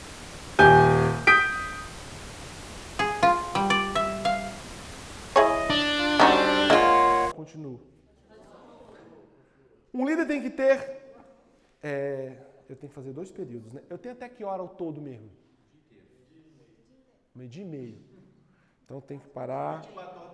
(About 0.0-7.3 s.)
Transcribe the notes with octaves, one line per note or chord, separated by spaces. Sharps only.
D#1 G4 G#5 G6
D#6 G6 B6 D7
G#4
F4
G3
D5
E5
F5
E4 G#4 C#5 D#5
D4
F4
G3 C#4 D#4 F#4 A4 C5
G#3 A#3 F4 C#5 F#5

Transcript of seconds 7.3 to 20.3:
continuo. Um líder tem que ter. é, eu tenho que fazer dois períodos, né? Eu tenho até que hora ao todo mesmo? Meio dia e meio. Então eu tenho que parar.